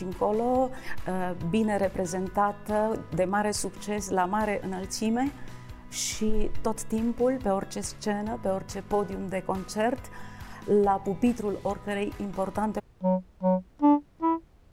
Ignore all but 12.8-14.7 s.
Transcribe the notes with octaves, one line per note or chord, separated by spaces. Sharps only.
F#3
F#3
D4
E4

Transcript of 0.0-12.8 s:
încolo, uh, bine reprezentată, de mare succes, la mare înălțime și tot timpul, pe orice scenă, pe orice podium de concert, la pupitrul oricărei importante